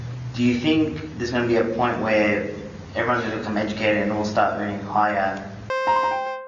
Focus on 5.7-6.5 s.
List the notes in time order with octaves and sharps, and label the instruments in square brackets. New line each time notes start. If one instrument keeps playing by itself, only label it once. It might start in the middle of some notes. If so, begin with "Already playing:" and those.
Already playing: [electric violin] C5
[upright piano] A#5
C6
A#5
G5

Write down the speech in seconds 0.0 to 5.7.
Do you think there's going to be a point where everyone's going to become educated and all start earning higher